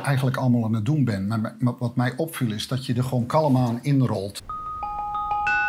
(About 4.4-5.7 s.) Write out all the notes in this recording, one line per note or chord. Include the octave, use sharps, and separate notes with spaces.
D#6
D#6
G#5
G#5
D#6
G#5
F#6 E7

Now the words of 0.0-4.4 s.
eigenlijk allemaal aan het doen bent. Maar, wat mij opviel is dat je er gewoon kalm aan inrolt.